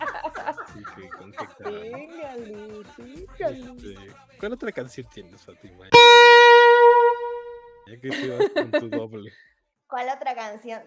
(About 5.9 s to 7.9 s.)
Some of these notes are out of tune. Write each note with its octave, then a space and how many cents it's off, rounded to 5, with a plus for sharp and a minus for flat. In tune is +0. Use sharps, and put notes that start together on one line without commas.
A#4 +40